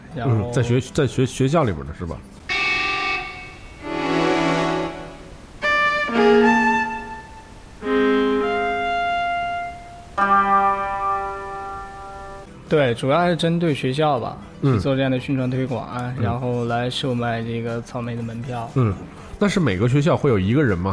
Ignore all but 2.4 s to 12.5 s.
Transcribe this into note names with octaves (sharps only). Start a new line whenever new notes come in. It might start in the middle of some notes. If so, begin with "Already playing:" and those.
F#4 G4
E3 C#4 D4 E4 F#4 G#4
D5
A#3 G#4
A5
G#3 C4
F5
G3 G4